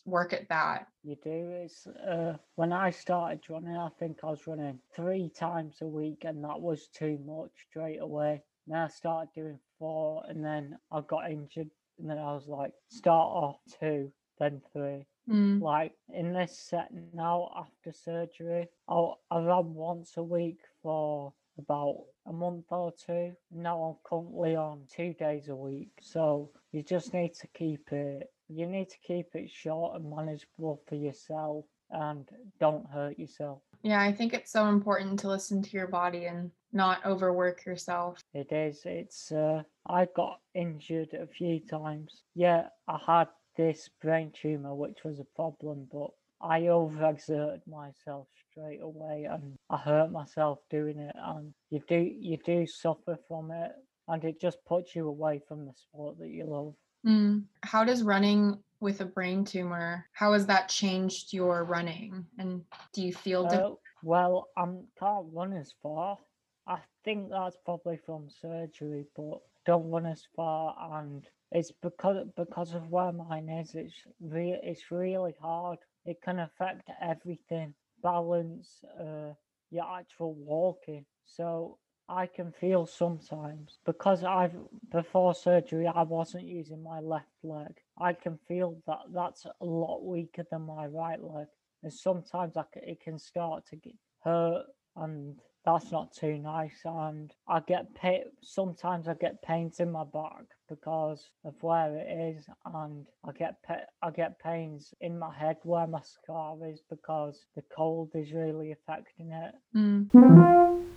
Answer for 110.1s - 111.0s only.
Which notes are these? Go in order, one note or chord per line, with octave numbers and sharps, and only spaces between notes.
B3
C4
E3
F4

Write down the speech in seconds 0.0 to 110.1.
work at that. You do. It's uh, when I started running, I think I was running three times a week, and that was too much straight away. Then I started doing four, and then I got injured, and then I was like, start off two, then three. Mm, Like in this set now after surgery, I'll, I ran once a week for about a month or two. Now I'm currently on two days a week. So you just need to keep it you need to keep it short and manageable for yourself and don't hurt yourself. Yeah, I think it's so important to listen to your body and not overwork yourself. It is. It's uh I got injured a few times. Yeah, I had this brain tumor which was a problem, but I overexerted myself straight away and I hurt myself doing it and you do you do suffer from it and it just puts you away from the sport that you love. Mm. How does running with a brain tumor, how has that changed your running? And do you feel different? Uh, well, I can't run as far. I think that's probably from surgery, but don't run as far, and it's because because of where mine is. It's re- it's really hard. It can affect everything, balance, uh, your actual walking. So I can feel sometimes because I've before surgery I wasn't using my left leg. I can feel that that's a lot weaker than my right leg, and sometimes I c it can start to get hurt, and that's not too nice. And I get pain. Sometimes I get pains in my back because of where it is, and I get pa- I get pains in my head where my scar is because the cold is really affecting it Mm.